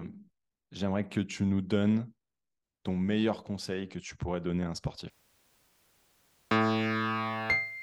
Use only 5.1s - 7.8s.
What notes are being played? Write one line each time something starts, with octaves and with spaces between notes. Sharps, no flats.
A2
C7